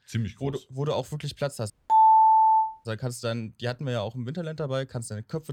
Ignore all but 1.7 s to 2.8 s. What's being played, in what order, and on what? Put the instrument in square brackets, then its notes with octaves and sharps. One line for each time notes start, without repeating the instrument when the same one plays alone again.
[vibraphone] A5